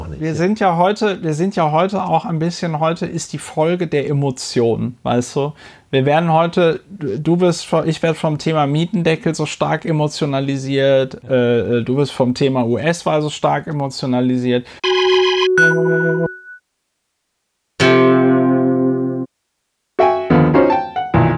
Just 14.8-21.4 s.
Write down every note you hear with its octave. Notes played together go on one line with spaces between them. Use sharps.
F#4 G#5 B5 C6
E3 F#6
C3 F3
F#4 E5 G5 G#5
D#2 D3 F3 B3
C#4 D#4 F4 F#4 C5 C#5
G5 A5
F#5
B1 A#2 D#3 E3